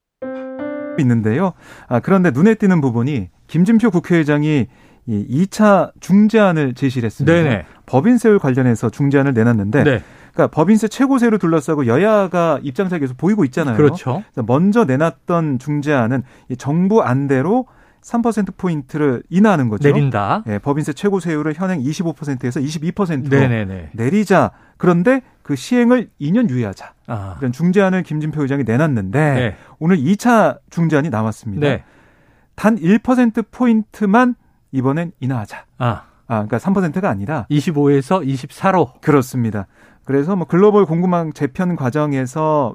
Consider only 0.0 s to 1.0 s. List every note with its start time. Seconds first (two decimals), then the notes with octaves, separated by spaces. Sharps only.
0.22 C4
0.59 D4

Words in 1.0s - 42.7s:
있는데요. 아, 그런데 눈에 띄는 부분이 김진표 국회의장이 이 2차 중재안을 제시를 했습니다. 네네. 법인세율 관련해서 중재안을 내놨는데 네. 그러니까 법인세 최고세로 둘러싸고 여야가 입장차 계속 보이고 있잖아요. 그렇죠. 먼저 내놨던 중재안은 정부 안대로 3%포인트를 인하하는 거죠. 내린다. 예, 법인세 최고 세율을 현행 25%에서 22%로 네네네. 내리자. 그런데 그 시행을 2년 유예하자. 아. 이런 중재안을 김진표 의장이 내놨는데 네. 오늘 2차 중재안이 나왔습니다. 네. 단 1%포인트만 이번엔 인하하자. 아. 아, 그러니까 3%가 아니라 25에서 24로. 그렇습니다. 그래서 뭐 글로벌 공급망 재편 과정에서